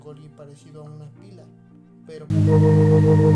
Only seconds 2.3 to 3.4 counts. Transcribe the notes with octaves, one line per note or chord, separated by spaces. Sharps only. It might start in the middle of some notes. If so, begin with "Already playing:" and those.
Already playing: G#2 D#3
A#4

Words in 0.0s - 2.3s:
Golgi parecido a una pila, pero